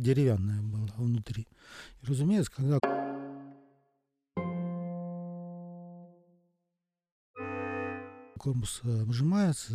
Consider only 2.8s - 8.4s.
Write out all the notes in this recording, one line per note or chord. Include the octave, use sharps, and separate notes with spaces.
C#3
F3 C5
G2 C4 A4 B4 D#6